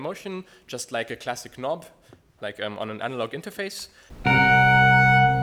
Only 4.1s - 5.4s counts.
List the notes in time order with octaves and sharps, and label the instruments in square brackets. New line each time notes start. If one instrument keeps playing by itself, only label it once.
[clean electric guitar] C2 A#4 [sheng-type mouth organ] F#5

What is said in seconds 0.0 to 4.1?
motion, just like a classic knob, like um, on an analog interface.